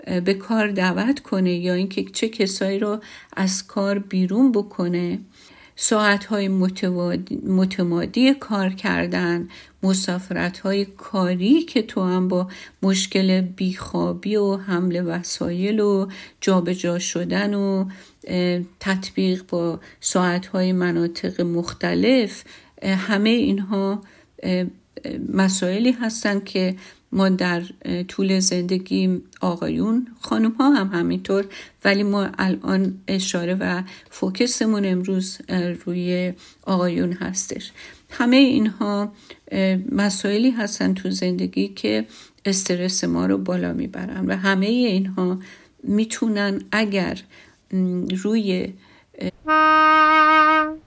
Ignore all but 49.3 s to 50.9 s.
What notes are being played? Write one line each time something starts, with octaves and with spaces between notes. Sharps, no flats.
D#4